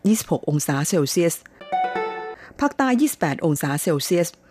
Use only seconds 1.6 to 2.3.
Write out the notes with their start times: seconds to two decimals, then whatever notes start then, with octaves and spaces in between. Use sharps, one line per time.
1.61 D5
1.72 F#5
1.84 B4
1.95 A4